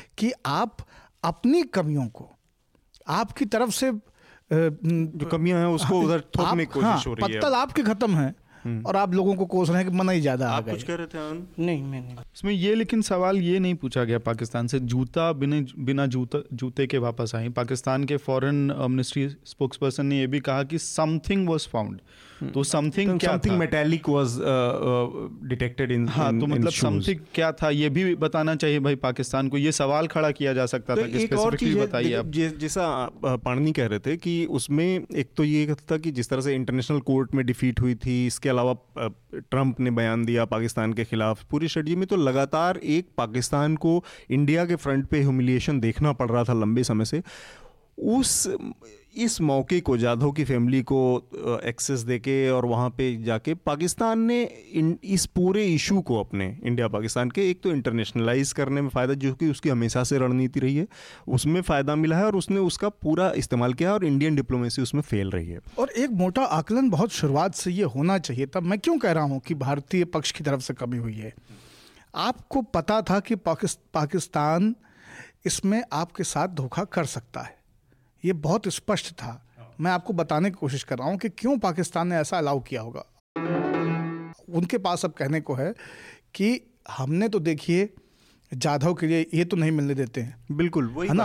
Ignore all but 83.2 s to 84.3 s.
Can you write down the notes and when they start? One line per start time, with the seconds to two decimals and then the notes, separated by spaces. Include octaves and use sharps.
83.36 E3
83.45 F3
83.55 D3
83.64 F#4
83.74 E3